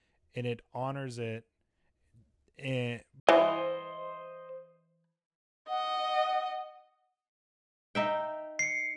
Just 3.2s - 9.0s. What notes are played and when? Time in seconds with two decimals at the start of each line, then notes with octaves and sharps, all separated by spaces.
3.29 E3 C5 D#5
5.69 D#5 F#5
7.95 D#4 E5 G5
8.59 C7 C#7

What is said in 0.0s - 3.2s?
and it honors it, and